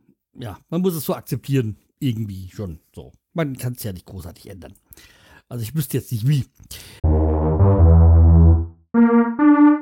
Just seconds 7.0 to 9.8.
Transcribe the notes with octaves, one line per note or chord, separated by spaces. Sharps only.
D#2
G2
E2
A#3
D4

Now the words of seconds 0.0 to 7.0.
ja, man muss es so akzeptieren. Irgendwie schon so. Man kann es ja nicht großartig ändern. Also ich wüsste jetzt nicht wie.